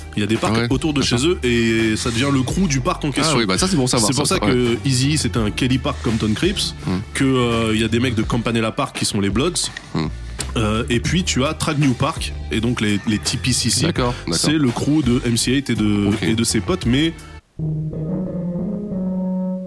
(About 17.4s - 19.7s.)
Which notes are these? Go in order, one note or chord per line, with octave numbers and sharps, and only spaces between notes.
D#3
D#3
F#3
F3
G#3
F#3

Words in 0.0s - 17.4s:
Il y a des parcs Ouais, autour de chez eux et ça devient le crew du parc en question. Ah oui, bah ça, c'est bon savoir. c'est pour ça, que Easy c'était un Kelly Park Compton Crips, Hmm. que euh, il y a des mecs de Campanella Park qui sont les Bloods. Euh, et puis tu as Trag New Park et donc les, les TPCC. D'accord, d'accord. C'est le crew de MC8 et de, et de ses potes, mais